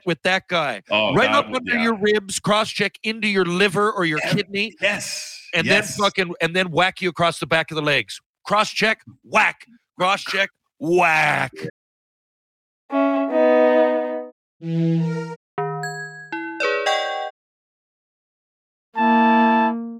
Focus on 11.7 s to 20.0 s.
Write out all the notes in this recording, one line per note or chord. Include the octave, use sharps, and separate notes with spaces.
C#4 E5
B3 D#4
E3
A#4
D#3
G#6
E4
G#4 B4 C#5 D5
D#5 F#5 G5 C#6 G6
A#3 E4 A5